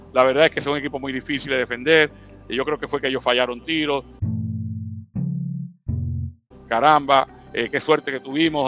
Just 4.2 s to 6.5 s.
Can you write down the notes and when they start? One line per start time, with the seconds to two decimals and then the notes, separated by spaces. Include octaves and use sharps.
4.22 G2 A#2 E3 A3
5.16 C#3 F3 G3
5.88 F2 A2 C3 A#3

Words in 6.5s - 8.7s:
caramba, eh, qué suerte que tuvimos.